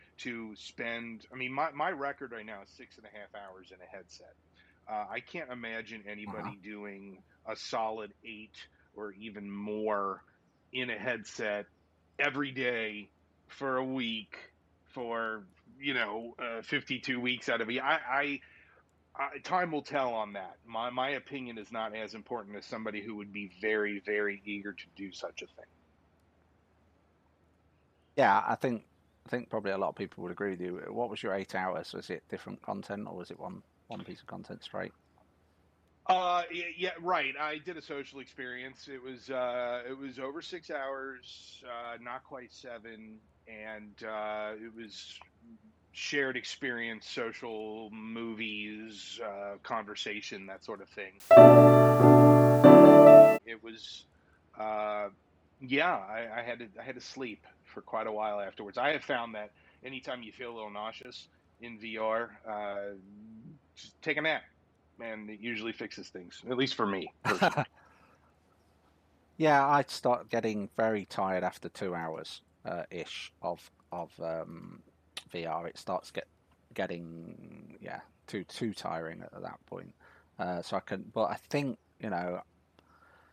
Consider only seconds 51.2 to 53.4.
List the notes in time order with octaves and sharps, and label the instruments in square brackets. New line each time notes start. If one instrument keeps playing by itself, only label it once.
[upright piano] E5
B2 A3 D4 D5
B2 A3 D4
D3 F#3 A3 E4 D5
D5
E5